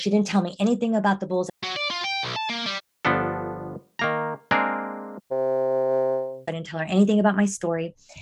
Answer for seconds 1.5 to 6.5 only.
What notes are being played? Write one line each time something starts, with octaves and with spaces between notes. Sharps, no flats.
F#3
D5
F4
G5
B1
A5
A#3
G3
G1 F3 B3 D4 A4
D#3 A#3 A#5
G#3 A#3 C4 D4 G#4 A#4
C3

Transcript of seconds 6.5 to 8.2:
I didn't tell her anything about my story.